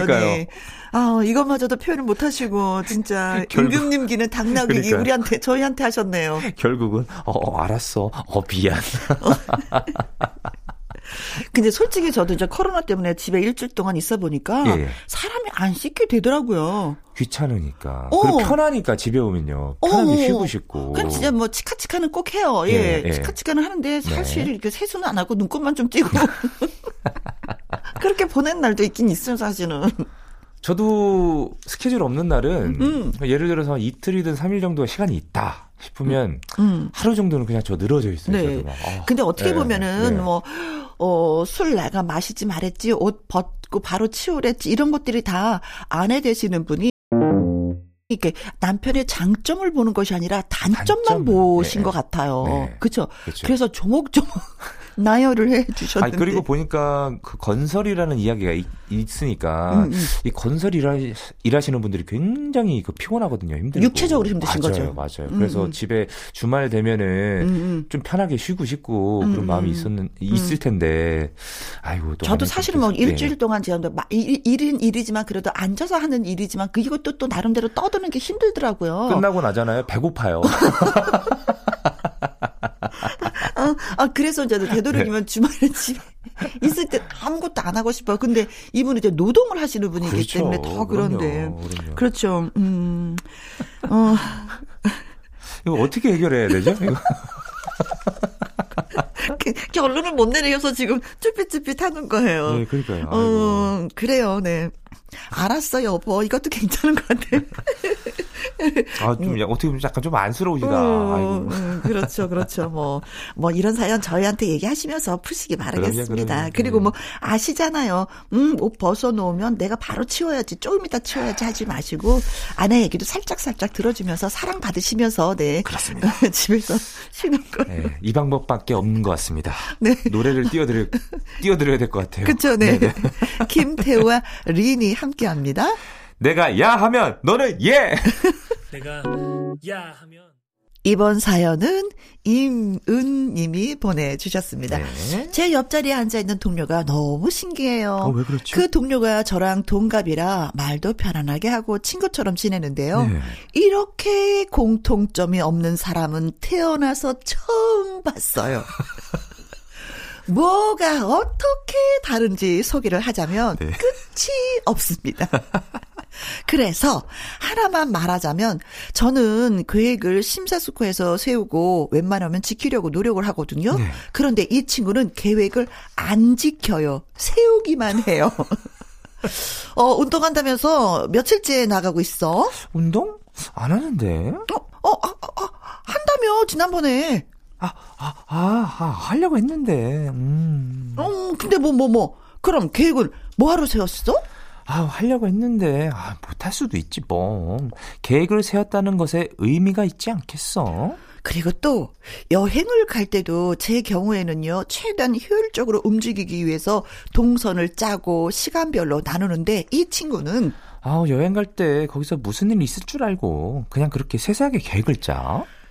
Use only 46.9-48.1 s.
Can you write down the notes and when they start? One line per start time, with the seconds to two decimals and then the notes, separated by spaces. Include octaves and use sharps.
47.12 A#2
47.21 D#3
47.30 G2
47.40 F2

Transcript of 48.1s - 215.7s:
이렇게 남편의 장점을 보는 것이 아니라 단점만 단점, 보신 네. 것 같아요. 네. 그렇죠? 그래서 조목조목 나열을 해 주셨는데. 그리고 보니까 그 건설이라는 이야기가 있, 으니까 음, 음. 이 건설 일하, 일하시는 분들이 굉장히 그 피곤하거든요. 힘들고. 육체적으로 힘드신 맞아요, 거죠. 맞아요. 음, 그래서 음. 집에 주말 되면은 음, 음. 좀 편하게 쉬고 싶고 그런 마음이 있었는 있을 텐데 아이고 또 저도 사실은 뭐 일주일 동안 제가 일, 일은 일이지만 그래도 앉아서 하는 일이지만 그 이것도 또 나름대로 떠드는 게 힘들더라고요. 끝나고 나잖아요. 배고파요. 아, 아, 그래서 이제 되도록이면 네. 주말에 집에 있을 때 아무것도 안 하고 싶어요. 근데 이분은 이제 노동을 하시는 분이기 그렇죠. 때문에 더 그런데. 그럼요, 그럼요. 그렇죠. 음. 어. 이거 어떻게 해결해야 되죠? 이거. 결론을 못 내려서 지금 쭈삣쭈삣 하는 거예요. 네, 그러니까요. 어, 그래요, 네. 알았어요, 여보. 이것도 괜찮은 것 같아. 아, 좀, 음. 어떻게 보면 약간 좀 안쓰러우시다. 음, 음, 그렇죠, 그렇죠. 뭐, 뭐, 이런 사연 저희한테 얘기하시면서 푸시기 바라겠습니다. 그럼요, 그럼요. 그리고 뭐, 아시잖아요. 음, 옷 벗어놓으면 내가 바로 치워야지, 조금 이따 치워야지 하지 마시고, 아내 얘기도 살짝살짝 들어주면서 사랑받으시면서, 네. 그렇습니다. 집에서 쉬는 거. 네, 이 방법밖에 없는 것 같습니다. 네. 노래를 띄워드려, 띄워드려야 될 것 같아요. 그쵸, 네. 네. 김태우와 린이 함께 합니다. 내가 야 하면 너는 예. 내가 야 하면 이번 사연은 임은 님이 보내주셨습니다. 네. 제 옆자리에 앉아있는 동료가 너무 신기해요. 어, 왜 그렇죠? 그 동료가 저랑 동갑이라 말도 편안하게 하고 친구처럼 지내는데요. 네. 이렇게 공통점이 없는 사람은 태어나서 처음 봤어요. 뭐가 어떻게 다른지 소개를 하자면 네. 끝이 없습니다. 그래서 하나만 말하자면 저는 계획을 심사숙고해서 세우고 웬만하면 지키려고 노력을 하거든요. 네. 그런데 이 친구는 계획을 안 지켜요. 세우기만 해요. 어, 운동한다면서 며칠째 나가고 있어? 운동? 안 하는데. 어, 어, 아, 아, 한다며, 지난번에. 아, 아, 아, 아, 하려고 했는데, 음. 음, 근데 뭐, 뭐, 뭐. 그럼 계획을 뭐하러 세웠어? 아, 하려고 했는데, 아, 못할 수도 있지, 뭐. 계획을 세웠다는 것에 의미가 있지 않겠어? 그리고 또, 여행을 갈 때도 제 경우에는요, 최대한 효율적으로 움직이기 위해서 동선을 짜고 시간별로 나누는데, 이 친구는, 아, 여행 갈 때 거기서 무슨 일 있을 줄 알고, 그냥 그렇게 세세하게 계획을 짜?